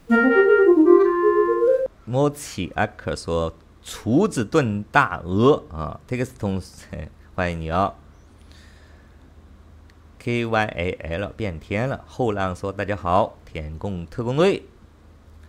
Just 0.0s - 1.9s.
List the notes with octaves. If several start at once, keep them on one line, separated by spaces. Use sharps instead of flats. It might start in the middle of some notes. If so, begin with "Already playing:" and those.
A#3 A#4
C4
A#4
G4
G#4 A#4
G4
F4
D#4
F4 G4
G4
F4
G#4
G#4
A#4
A#4
C5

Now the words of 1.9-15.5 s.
莫奇阿克说。厨子炖大鹅啊，Texton，欢迎你哦。K Y A L 变天了，后浪说大家好，舔共特工队，